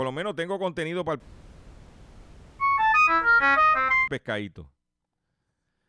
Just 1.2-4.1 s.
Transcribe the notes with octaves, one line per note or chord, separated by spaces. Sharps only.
C#6
A5
D#6
E4
A#4
C#4
D#5
C4
C6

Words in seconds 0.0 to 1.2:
lo menos tengo contenido para el